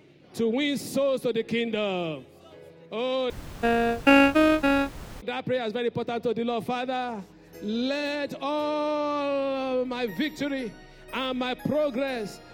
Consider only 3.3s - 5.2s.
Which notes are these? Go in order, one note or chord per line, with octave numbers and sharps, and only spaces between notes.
A#3
C#4
D#4
C#4